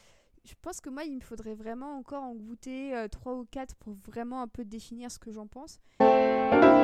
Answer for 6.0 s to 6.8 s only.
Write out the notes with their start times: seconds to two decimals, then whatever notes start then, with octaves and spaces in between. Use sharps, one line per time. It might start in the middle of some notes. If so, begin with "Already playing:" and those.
Already playing: A3 C4
6.52 A#3 D4
6.62 C4 E4